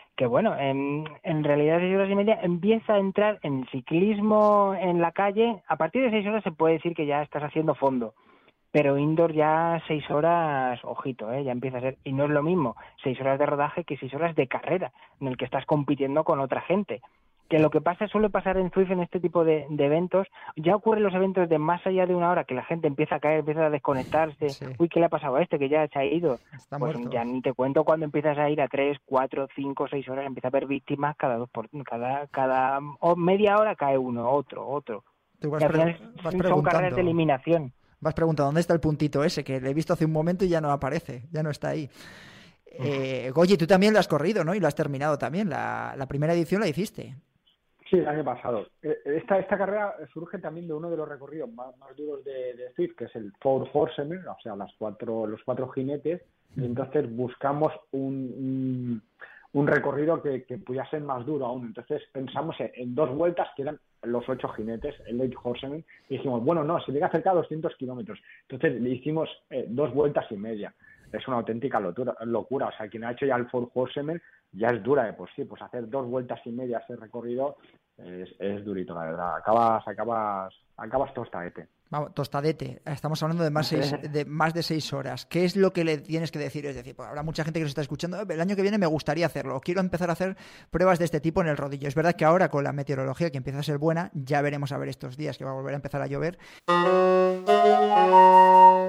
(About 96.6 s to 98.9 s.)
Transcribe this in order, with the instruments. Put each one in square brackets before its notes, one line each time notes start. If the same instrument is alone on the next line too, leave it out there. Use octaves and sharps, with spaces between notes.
[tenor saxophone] F3
F#3
[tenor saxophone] G#3 [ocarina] F5
[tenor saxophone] G#3
[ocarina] F#5
[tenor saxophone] G#3
[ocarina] G#5
[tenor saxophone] F#3
[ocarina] A#5
A#5
A#5